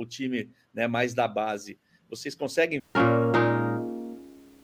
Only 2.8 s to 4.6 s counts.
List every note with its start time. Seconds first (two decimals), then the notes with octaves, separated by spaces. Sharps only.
2.95 A#2 A#3 C#4 A#4
3.34 A#2 G#3 D#4 A#4